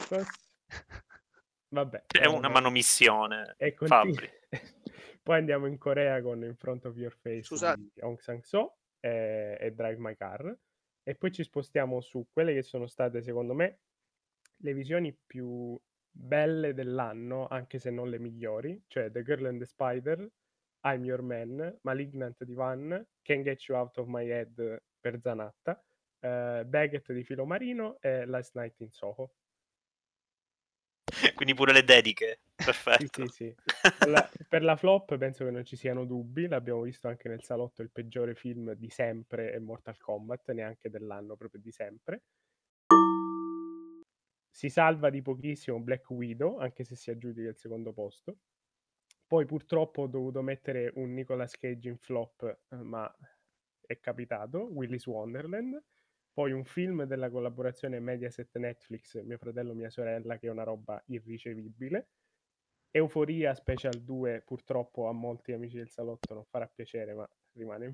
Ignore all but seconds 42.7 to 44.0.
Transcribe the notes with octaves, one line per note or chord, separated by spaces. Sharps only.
E4 D6